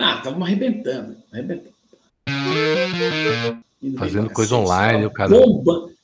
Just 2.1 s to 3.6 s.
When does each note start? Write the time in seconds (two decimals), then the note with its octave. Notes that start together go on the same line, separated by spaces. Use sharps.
2.28 C#3
2.45 F#4
2.51 D#3 A4
2.66 A#4
2.75 F#3 C5
2.93 F3
3.00 A#4
3.11 D#3
3.24 A4
3.29 A#2
3.43 A#4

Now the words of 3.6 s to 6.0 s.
Fazendo coisa online, o cara. Bomba.